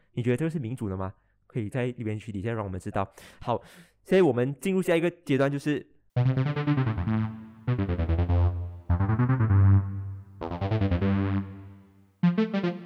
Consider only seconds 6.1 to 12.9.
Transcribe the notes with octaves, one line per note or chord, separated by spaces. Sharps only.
B2
C3
C3
D3
D3
D3
C3
A2
F2
A2
B2
G2
F2
E2
E2
F2
F2
F2
G2
A2
B2
C3
A2
G2
E2
F2
G2
A2
G2
F2
G2
F3
A3
G3
F3